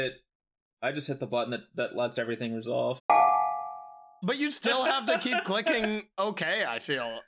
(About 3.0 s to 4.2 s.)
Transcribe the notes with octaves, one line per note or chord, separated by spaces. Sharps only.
F5 F#5 G#5 A5 D6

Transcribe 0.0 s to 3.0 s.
hit I just hit the button that, that lets everything resolve.